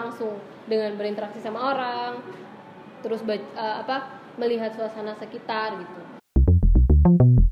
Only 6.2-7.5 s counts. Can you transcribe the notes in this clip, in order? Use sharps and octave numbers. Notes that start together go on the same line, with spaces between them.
C2
F2
E1
B1
D2
F3
B2
E1